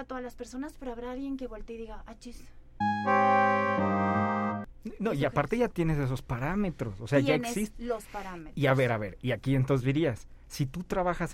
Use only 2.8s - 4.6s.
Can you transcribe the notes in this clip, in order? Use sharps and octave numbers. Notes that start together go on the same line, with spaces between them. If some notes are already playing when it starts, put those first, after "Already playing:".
Already playing: G#2 G#5
C4 G4 C#5 G5
G2 A#3 D#4 G4 C5
G#2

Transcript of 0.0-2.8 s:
todas las personas, pero habrá alguien que voltee y diga, ah, chis,